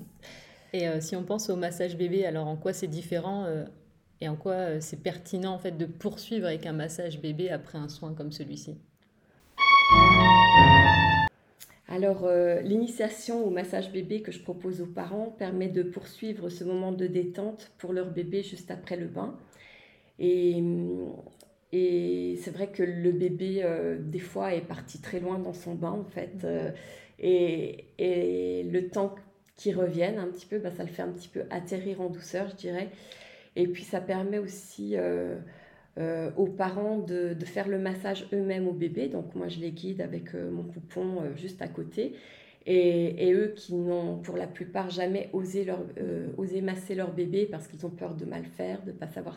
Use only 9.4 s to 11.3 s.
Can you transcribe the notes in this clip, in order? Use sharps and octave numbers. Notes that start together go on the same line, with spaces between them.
C#6
A1 A2 F#3 C#6
A#5
G1 F2 C#3 E3
A5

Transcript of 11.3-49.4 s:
Alors, l'initiation au massage bébé que je propose aux parents permet de poursuivre ce moment de détente pour leur bébé juste après le bain. Et, et c'est vrai que le bébé, des fois, est parti très loin dans son bain, en fait. et, et, le temps qui reviennent un petit peu, bah, ça le fait un petit peu atterrir en douceur, je dirais. Et puis ça permet aussi euh, euh, aux parents de, de, faire le massage eux-mêmes au bébé. Donc moi je les guide avec euh, mon coupon juste à côté. Et, et eux qui n'ont pour la plupart jamais osé, leur, osé masser leur bébé parce qu'ils ont peur de mal faire, de ne pas savoir